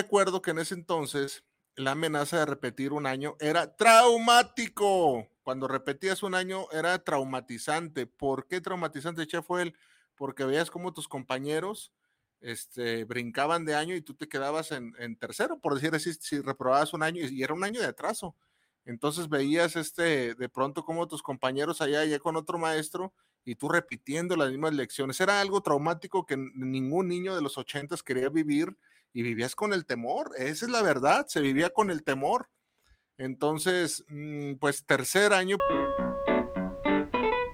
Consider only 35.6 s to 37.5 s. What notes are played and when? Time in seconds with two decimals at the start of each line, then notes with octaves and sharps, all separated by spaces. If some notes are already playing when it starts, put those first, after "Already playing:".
Already playing: C#5
35.70 C#3 E3
35.99 B1
36.28 B2 F#3 A3 D4
36.56 F#2
36.85 D3 G3 D4
37.14 B2 B4
37.23 A4
37.32 B4